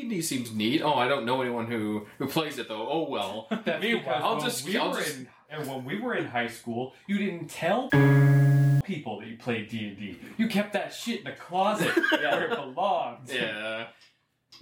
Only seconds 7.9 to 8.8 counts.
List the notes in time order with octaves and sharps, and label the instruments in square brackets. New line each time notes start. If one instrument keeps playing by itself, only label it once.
[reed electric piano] C#3 D4 G#6